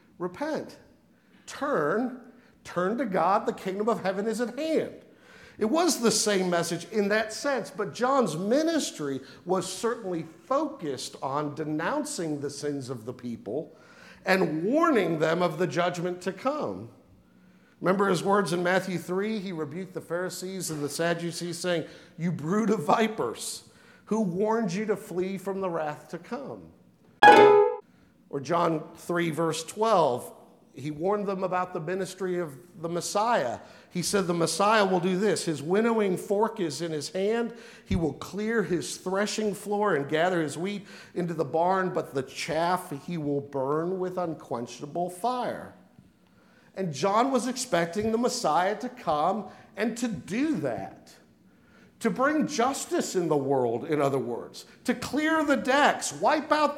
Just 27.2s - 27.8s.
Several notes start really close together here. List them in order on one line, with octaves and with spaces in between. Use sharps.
G#5 B4 A4 G#4